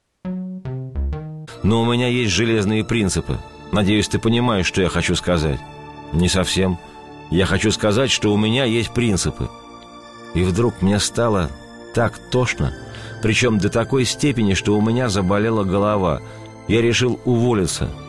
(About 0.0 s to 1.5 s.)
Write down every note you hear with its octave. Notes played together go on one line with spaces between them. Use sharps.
F#3
C3
C#2
D#3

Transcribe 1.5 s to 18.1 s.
но у меня есть железные принципы. Надеюсь, ты понимаешь, что я хочу сказать». «Не совсем. Я хочу сказать, что у меня есть принципы». И вдруг мне стало так тошно, причем до такой степени, что у меня заболела голова. Я решил уволиться,